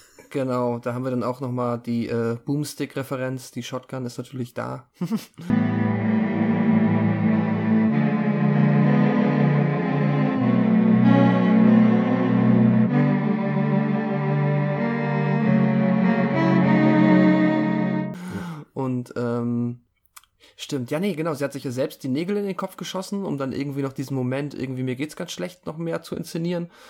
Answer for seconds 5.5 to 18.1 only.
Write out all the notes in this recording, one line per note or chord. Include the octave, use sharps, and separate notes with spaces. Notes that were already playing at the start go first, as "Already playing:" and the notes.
Already playing: A2 E3 G3 B3
A#3
A3
D3 F3 G#3
A#3
B3
C4
B2 F#3 A3
C#4
C4
D3 G3 B3
A3
A#3
C#3 F#3 A3
A#3
E4
D#4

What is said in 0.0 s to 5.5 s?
genau, da haben wir dann auch noch mal die äh, Boomstick-Referenz. Die Shotgun ist natürlich da.